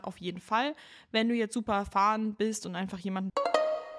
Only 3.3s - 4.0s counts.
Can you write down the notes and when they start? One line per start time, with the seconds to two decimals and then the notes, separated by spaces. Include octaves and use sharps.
3.37 C#5
3.45 F5
3.54 D#5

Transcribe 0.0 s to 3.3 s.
auf jeden Fall. Wenn du jetzt super erfahren bist und einfach jemanden